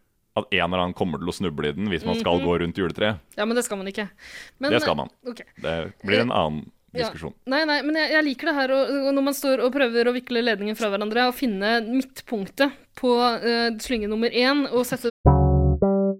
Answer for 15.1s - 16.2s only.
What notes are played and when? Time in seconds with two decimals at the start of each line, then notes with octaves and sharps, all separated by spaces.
15.25 D2 C#3 F#3
15.82 G3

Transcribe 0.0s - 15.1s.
at en eller annen kommer til å snuble i den hvis man skal gå rundt juletreet. ja, men det skal man ikke. Men, Det skal man. Okay. Det blir en annen Ja. diskusjon. Nei, nei, men jeg, jeg liker det her og, og når man står og prøver å vikle ledningen fra hverandre, og finne midtpunktet på uh, slynge nummer én og sette